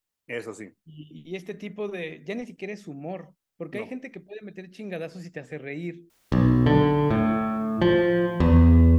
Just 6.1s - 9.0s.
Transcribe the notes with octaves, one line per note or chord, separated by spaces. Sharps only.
B1
D3
A2
F3
E2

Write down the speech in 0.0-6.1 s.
Eso sí. Y, y, este tipo de, ya ni siquiera es humor, porque no. hay gente que puede meter chingadazos y te hace reír.